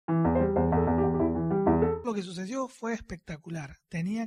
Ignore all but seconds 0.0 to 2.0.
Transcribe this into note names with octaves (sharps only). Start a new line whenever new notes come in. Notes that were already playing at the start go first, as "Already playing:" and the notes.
E3
E2
C5
G3
E2 C5
E2 A4
E2
G4
E2
G4
E2 E4
E3
G3 G4
E2 E4
A4